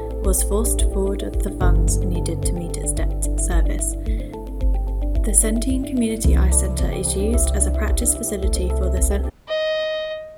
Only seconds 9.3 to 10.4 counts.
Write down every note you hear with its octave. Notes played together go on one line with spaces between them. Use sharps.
D#5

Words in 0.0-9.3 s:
was forced to forward the funds needed to meet its debt service. The Centene Community Ice Center is used as a practice facility for the St.